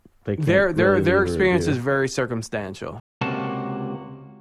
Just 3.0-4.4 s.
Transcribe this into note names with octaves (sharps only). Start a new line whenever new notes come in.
C#2 C3 A#3 F#4 A5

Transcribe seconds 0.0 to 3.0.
they can't their their really their experience is very circumstantial.